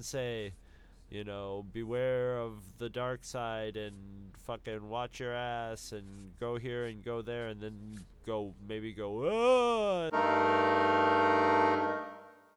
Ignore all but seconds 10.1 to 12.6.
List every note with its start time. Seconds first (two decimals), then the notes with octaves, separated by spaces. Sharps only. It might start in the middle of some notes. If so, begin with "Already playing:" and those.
10.12 G2 A3 D#4 A#4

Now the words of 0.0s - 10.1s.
say you know beware of the dark side and fucking watch your ass and go here and go there and then go maybe go oh